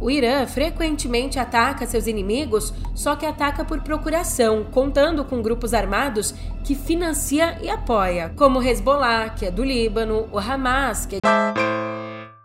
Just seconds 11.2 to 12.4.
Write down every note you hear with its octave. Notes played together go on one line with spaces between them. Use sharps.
G#3 C5 E5 A5 D6 G6
A2 C5 D7